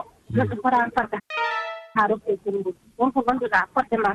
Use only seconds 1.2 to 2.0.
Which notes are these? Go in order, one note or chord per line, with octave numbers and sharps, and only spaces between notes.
D#5
A#4
A5
E5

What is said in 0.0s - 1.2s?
hmm. neɗɗo fotani farde